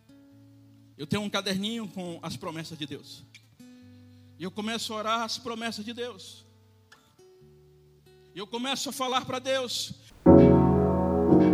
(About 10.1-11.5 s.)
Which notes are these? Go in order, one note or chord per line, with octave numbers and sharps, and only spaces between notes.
E2 C#3 F#3 C#4 E4
D#3 F#3 A#3 E4